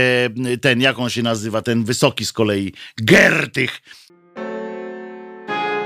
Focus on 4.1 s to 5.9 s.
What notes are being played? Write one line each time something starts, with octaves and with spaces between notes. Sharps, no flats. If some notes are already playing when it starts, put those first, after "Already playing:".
Already playing: F3
F#3 A3 C4
D3 F3 G#3 G#4